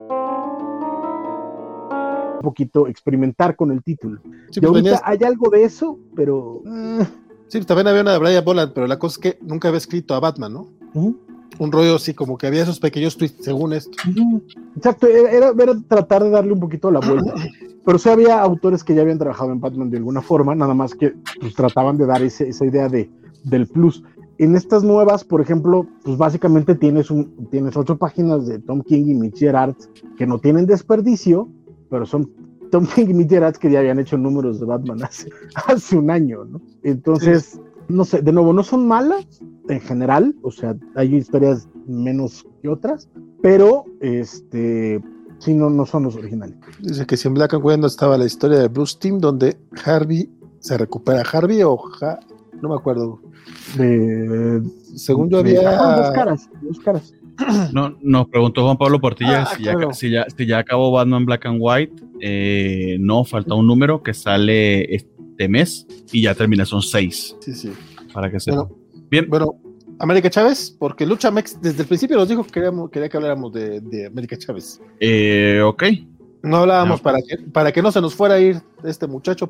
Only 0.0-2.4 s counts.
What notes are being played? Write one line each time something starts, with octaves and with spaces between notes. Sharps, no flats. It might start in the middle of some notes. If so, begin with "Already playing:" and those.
Already playing: A2
C4
A3 C#4
D4
A2 D4
D#4
F#3
E4
A#2 D#4
A3
A#2 C#4
D4
A3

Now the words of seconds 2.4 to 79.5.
poquito, experimentar con el título. Sí, y pues ahorita hay algo de eso, pero... eh, sí, también había una de Brian Boland, pero la cosa es que nunca había escrito a Batman, ¿no? Un rollo así, como que había esos pequeños twists según esto. Exacto, era, era- era tratar de darle un poquito la vuelta. Pero sí había autores que ya habían trabajado en Batman de alguna forma, nada más que pues, trataban de dar ese- esa idea de, del plus. En estas nuevas, por ejemplo, pues básicamente tienes, un, tienes ocho páginas de Tom King y Mitch Gerard que no tienen desperdicio, pero son Tom King y Mitch Gerard que ya habían hecho números de Batman hace, hace un año, ¿no? Entonces, no sé, de nuevo, no son malas en general, o sea, hay historias menos que otras, pero este sí no, no son los originales. Dice que si en Black and White no estaba la historia de Bruce Team, donde Harvey se recupera. ¿Harvey o Ja- No me acuerdo. De, Según yo de- había. ah, dos caras, dos caras. No, nos preguntó Juan Pablo Portilla Ah, si, ya, si, ya, si ya acabó Batman Black and White. Eh, no, falta un número que sale este mes y ya termina, son seis, Sí, sí. para que se... Bueno, Bien, Bueno, América Chávez, porque Lucha Mex desde el principio nos dijo que queríamos, quería que habláramos de, de América Chávez. eh, ok. No hablábamos para que, para que no se nos fuera a ir este muchacho,